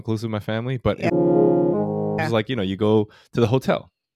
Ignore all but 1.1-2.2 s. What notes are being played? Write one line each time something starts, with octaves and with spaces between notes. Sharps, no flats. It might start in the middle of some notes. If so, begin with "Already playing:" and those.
Already playing: D#2 C#3 F3
G#3
G#2 D#3 G#3